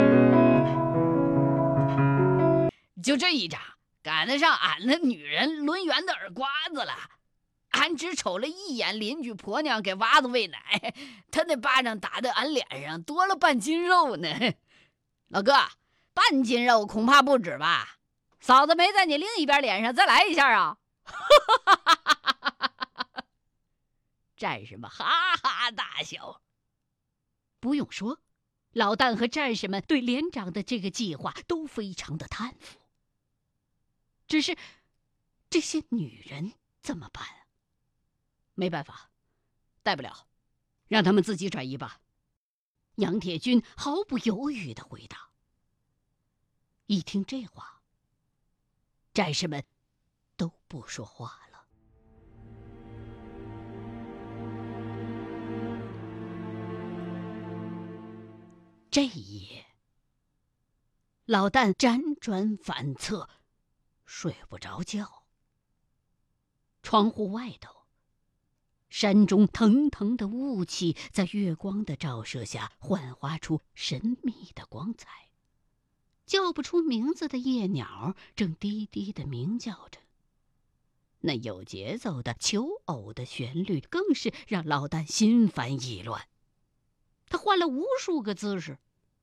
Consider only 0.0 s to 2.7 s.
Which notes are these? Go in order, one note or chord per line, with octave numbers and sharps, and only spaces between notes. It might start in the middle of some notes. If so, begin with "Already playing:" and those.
Already playing: B2 G#3 C#4
B2
E4
C#3
E4
E3
C#4
C#3
E4
C#3
C#3
F#3
E4